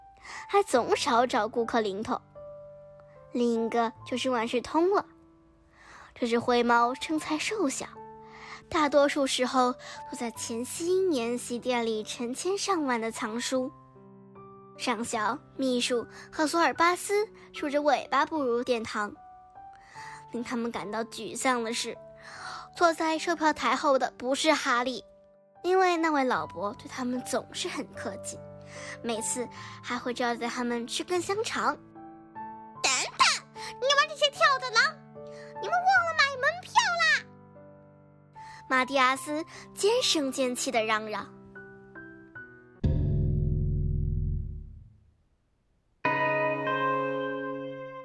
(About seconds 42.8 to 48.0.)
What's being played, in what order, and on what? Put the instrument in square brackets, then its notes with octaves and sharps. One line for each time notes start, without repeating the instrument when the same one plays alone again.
[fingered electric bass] E1 D2 G#2
[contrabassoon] C#3 [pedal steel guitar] D#4 B4
[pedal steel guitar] C5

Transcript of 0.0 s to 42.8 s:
还总少找顾客零头。另一个就是万事通了，这只灰猫身材瘦小，大多数时候都在前夕年戏店里成千上万的藏书。上校、秘书和索尔巴斯竖着尾巴步入殿堂。令他们感到沮丧的是，坐在售票台后的不是哈利，因为那位老伯对他们总是很客气，每次还会招待他们吃根香肠。等等，你们这些跳的狼，你们忘了买门票！马蒂亚斯尖声尖气地嚷嚷